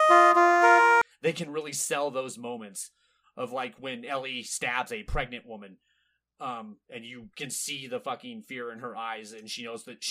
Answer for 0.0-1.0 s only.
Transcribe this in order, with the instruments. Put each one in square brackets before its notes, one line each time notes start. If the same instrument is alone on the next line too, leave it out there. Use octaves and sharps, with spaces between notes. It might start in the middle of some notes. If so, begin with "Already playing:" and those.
Already playing: [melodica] D#5
F4
F4
A#4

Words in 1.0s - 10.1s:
they can really sell those moments of like when Ellie stabs a pregnant woman um, and you can see the fucking fear in her eyes, and she knows that